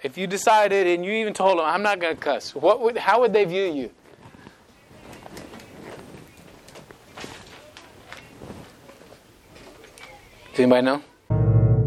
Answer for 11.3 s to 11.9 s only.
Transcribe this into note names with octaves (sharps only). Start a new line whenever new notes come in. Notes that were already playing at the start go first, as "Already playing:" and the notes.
Already playing: B1 A2 D#3